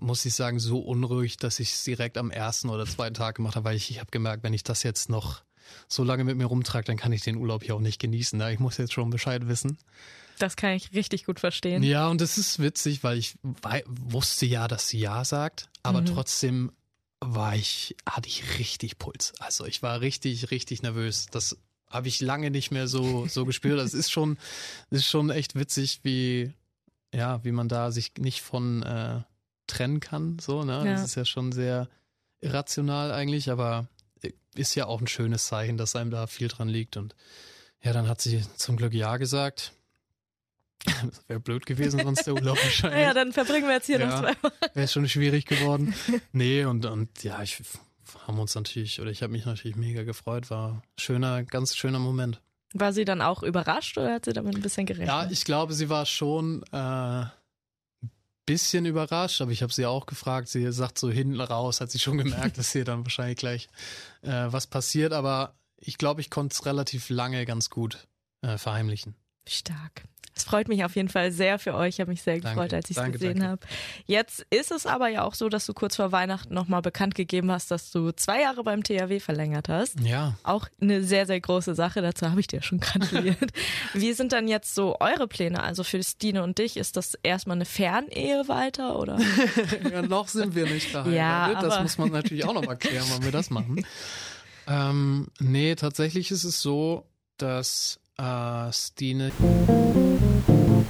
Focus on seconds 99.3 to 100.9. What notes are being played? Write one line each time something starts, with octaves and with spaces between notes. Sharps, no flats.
A#1 A2 F3
G#2 E3 A#3
F#3 C4
B1 G#3
A2 D3 D#3 F3
A2 C#3 F3